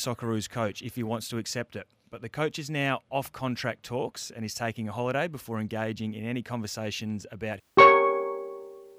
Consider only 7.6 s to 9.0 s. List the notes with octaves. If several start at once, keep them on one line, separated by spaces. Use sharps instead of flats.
G4 A#4 C#5 C#6